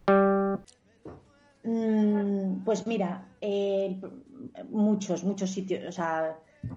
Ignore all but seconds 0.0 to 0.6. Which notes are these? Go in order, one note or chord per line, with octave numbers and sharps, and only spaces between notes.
G3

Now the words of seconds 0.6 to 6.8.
Mm, pues mira, eh, muchos, muchos sitios, o sea,